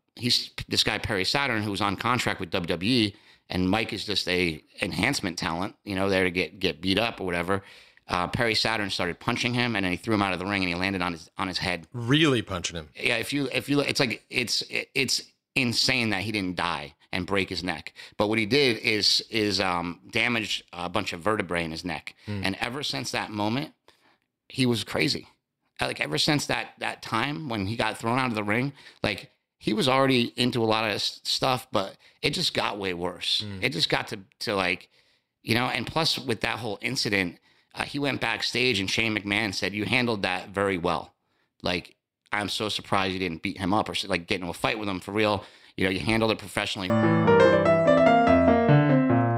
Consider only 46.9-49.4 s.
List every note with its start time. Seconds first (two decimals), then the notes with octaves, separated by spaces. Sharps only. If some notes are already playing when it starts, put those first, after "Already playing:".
Already playing: A2 D5
47.03 E3
47.24 G2 A#4
47.40 E3 C5
47.53 D5
47.65 E3 E5
47.85 C4 D5
47.97 E5
48.06 A#3 F5
48.27 F2 E5
48.48 A#3
48.68 D3
48.89 C4
49.09 A#2